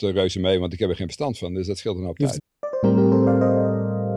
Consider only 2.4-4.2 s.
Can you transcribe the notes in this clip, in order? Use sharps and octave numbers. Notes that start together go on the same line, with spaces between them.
D5
C5
A2 G3 C4 G4 A#4
G4 A#4
A4 C5
D5 F5
C5 D#5